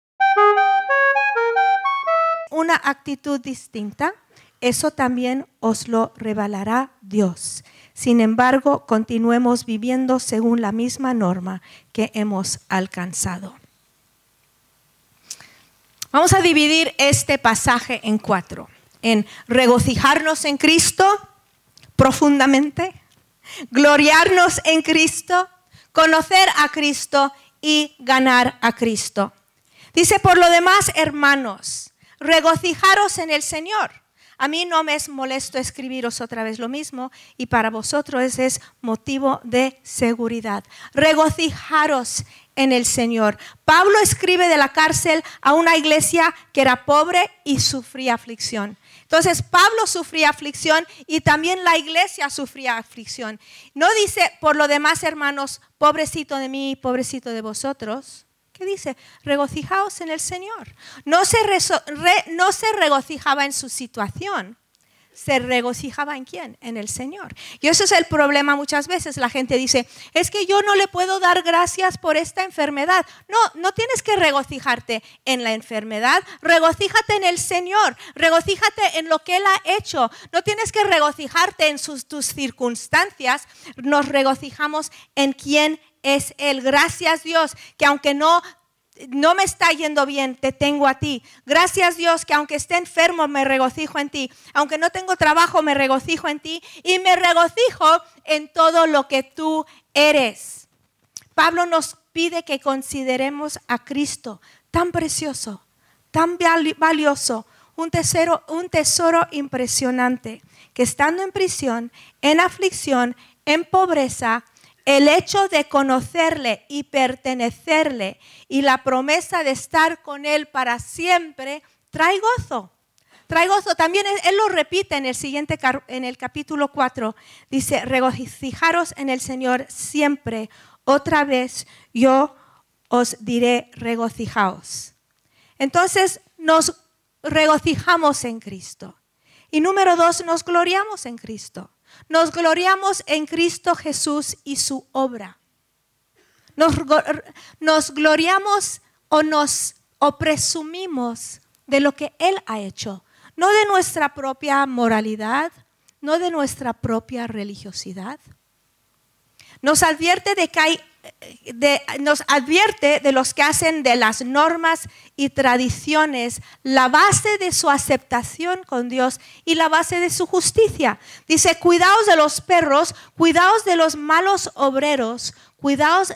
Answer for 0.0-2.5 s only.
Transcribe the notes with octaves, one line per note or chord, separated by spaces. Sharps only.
G5
G#4
G5
C#5
G#5
A#4
G5
C#6
E5